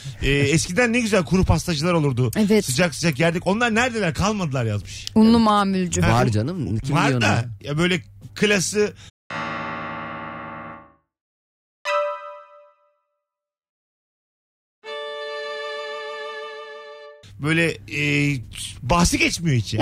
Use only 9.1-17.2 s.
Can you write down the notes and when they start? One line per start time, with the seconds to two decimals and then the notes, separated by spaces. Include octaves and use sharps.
9.30 A1 D#2
11.85 D5 B5 D#6 E6 G6
14.84 A4 D5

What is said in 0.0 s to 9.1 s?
Ee, eskiden ne güzel kuru pastacılar olurdu. Evet. Sıcak sıcak yerdik. Onlar neredeler kalmadılar yazmış. Unlu mamulcü. Ha, Var canım. Kim Var diyor da ya böyle klası